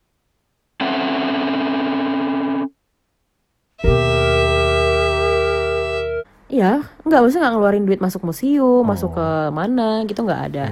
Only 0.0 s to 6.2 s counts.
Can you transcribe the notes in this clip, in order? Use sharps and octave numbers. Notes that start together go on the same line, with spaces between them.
C4 C#4 A4 E5 F#5
D#2 B2 G4 A#4 E5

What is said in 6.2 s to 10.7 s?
Iya, nggak usah nggak ngeluarin duit masuk museum, Oh. masuk ke mana gitu nggak ada.